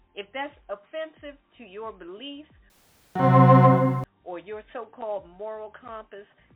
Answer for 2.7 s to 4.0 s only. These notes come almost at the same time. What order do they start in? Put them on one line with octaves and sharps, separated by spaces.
F#3 C3 C4